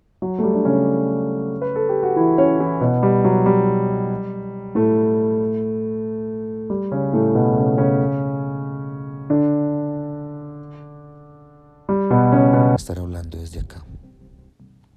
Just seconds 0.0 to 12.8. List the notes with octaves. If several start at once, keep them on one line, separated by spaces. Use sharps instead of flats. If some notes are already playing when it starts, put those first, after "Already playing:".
F#3
A3
G3
D4
C#3 C#4
B4
A4
G4
F#4
E3 E4
C#4 C#5
E3 E4
B2 B3
G3
F#3
G3
A2 A3
G3
C#3 C#4
A2 A3
B2 B3
C#3 C#4
C#3 C#4
D3 D4
G3
B2 B3
C#3 C#4
B2 B3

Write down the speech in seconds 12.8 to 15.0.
estar hablando desde acá.